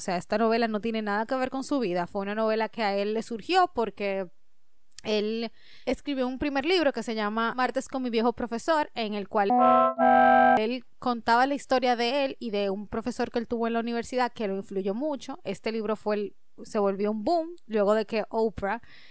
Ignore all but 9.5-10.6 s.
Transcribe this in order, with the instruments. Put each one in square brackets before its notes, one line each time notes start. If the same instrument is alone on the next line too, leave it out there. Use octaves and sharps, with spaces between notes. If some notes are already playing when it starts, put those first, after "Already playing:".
Already playing: [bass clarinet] B3
[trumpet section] C5 E5
[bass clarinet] B3 [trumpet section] E5 G5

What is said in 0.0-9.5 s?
O sea, esta novela no tiene nada que ver con su vida. Fue una novela que a él le surgió porque él escribió un primer libro que se llama Martes con mi viejo profesor, en el cual